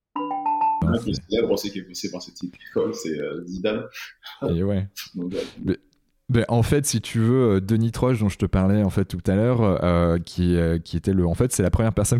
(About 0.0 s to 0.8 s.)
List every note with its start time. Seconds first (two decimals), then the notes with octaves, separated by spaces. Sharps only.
0.16 D4 B4 B5
0.31 G5
0.46 A5
0.61 A5